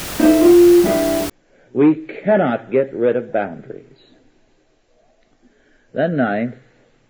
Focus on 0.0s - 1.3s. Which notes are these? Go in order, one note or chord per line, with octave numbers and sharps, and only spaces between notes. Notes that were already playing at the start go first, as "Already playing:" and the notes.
D#4 E4 A4 C5 D#5
F4 G#4 F#5
G3 D4 E4 G4 G#4 A#4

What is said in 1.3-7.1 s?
We cannot get rid of boundaries. Then ninth,